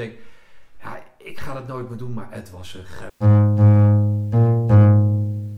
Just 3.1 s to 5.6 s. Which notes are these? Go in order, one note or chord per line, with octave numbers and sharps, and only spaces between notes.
G#2
G#2
A#2
G#2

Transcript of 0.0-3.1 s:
Denk, ja, ik ga dat nooit meer doen. Maar het was een...